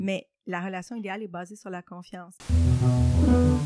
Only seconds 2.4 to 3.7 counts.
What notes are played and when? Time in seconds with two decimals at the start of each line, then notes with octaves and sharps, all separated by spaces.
2.49 E2
2.65 B2
2.80 B2
2.97 E2
3.12 E2
3.22 D4
3.27 E2 B3
3.44 D3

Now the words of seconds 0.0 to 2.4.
mais la relation idéale est basée sur la confiance.